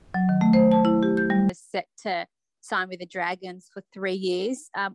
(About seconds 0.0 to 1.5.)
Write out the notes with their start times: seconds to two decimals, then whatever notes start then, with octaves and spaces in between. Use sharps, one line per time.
0.14 F#3
0.29 D#3
0.41 A3
0.53 C5
0.72 A5
0.85 E4
1.03 G4
1.17 G6
1.30 G3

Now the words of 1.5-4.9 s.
is set to sign with the Dragons for three years. Um,